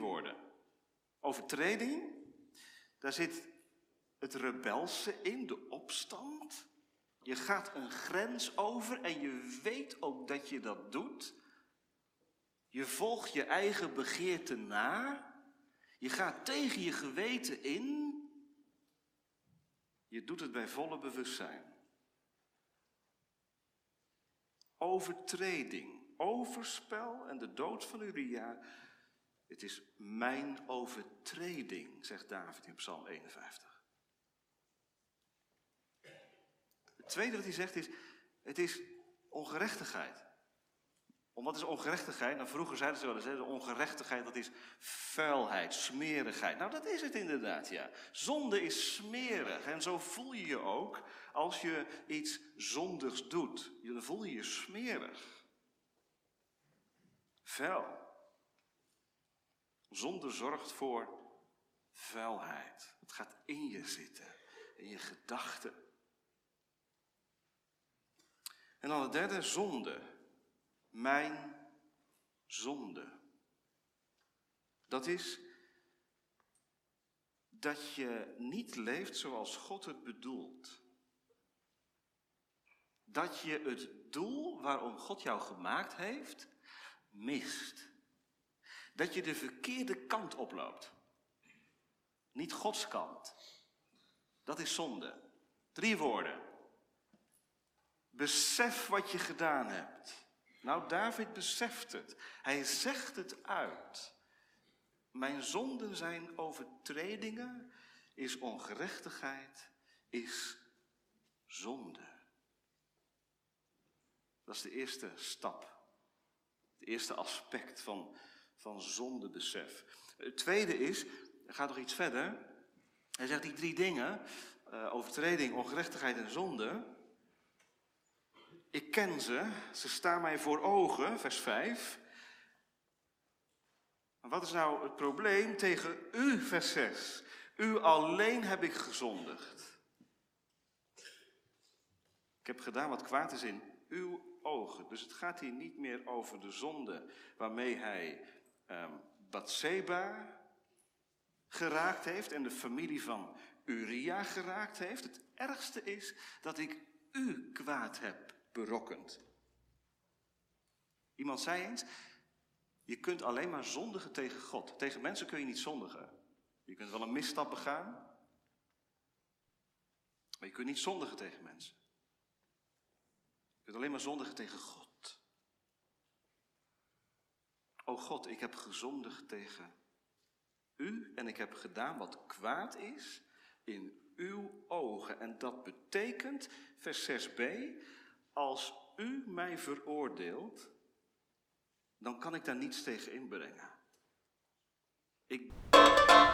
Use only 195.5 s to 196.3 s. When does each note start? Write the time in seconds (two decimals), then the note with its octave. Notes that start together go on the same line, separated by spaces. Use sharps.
195.73 D3 F3 A3 C#5
195.86 C#5
195.97 D5
196.09 D3 F3 A3 F5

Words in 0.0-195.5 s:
woorden. Overtreding, daar zit het rebelse in, de opstand. Je gaat een grens over en je weet ook dat je dat doet. Je volgt je eigen begeerte na. Je gaat tegen je geweten in. Je doet het bij volle bewustzijn. Overtreding, overspel en de dood van Uria. Het is mijn overtreding, zegt David in Psalm 51. Het tweede wat hij zegt is, het is ongerechtigheid. Om wat is ongerechtigheid? Nou, vroeger zeiden ze wel eens, hè, ongerechtigheid dat is vuilheid, smerigheid. Nou, dat is het inderdaad, ja. Zonde is smerig en zo voel je je ook als je iets zondigs doet. Dan voel je je smerig. Vuil. Zonde zorgt voor vuilheid. Het gaat in je zitten, in je gedachten. En dan de derde, zonde mijn zonde. Dat is dat je niet leeft zoals God het bedoelt. Dat je het doel waarom God jou gemaakt heeft, mist. Dat je de verkeerde kant oploopt. Niet Gods kant. Dat is zonde. Drie woorden. Besef wat je gedaan hebt. Nou, David beseft het. Hij zegt het uit. Mijn zonden zijn overtredingen, is ongerechtigheid, is zonde. Dat is de eerste stap. Het eerste aspect van, van zondebesef. Het tweede is, gaat nog iets verder. Hij zegt die drie dingen, uh, overtreding, ongerechtigheid en zonde. Ik ken ze, ze staan mij voor ogen, vers 5. Maar wat is nou het probleem tegen u, vers 6? U alleen heb ik gezondigd. Ik heb gedaan wat kwaad is in uw ogen. Dus het gaat hier niet meer over de zonde waarmee hij um, Bathseba geraakt heeft en de familie van Uria geraakt heeft. Het ergste is dat ik u kwaad heb berokkend. Iemand zei eens, je kunt alleen maar zondigen tegen God. Tegen mensen kun je niet zondigen. Je kunt wel een misstap begaan, maar je kunt niet zondigen tegen mensen. Je kunt alleen maar zondigen tegen God. O God, ik heb gezondigd tegen u en ik heb gedaan wat kwaad is in uw ogen. En dat betekent, vers 6b, als u mij veroordeelt, dan kan ik daar niets tegen inbrengen. Ik